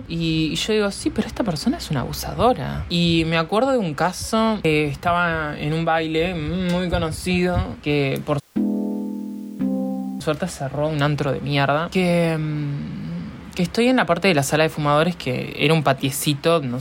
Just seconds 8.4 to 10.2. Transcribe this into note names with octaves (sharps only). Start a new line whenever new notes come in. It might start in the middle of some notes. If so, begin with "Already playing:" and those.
G#3 B3 D4 E4
G3 C4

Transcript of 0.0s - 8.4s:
Y, yo digo, sí, pero esta persona es una abusadora. Y me acuerdo de un caso que estaba en un baile muy conocido, que por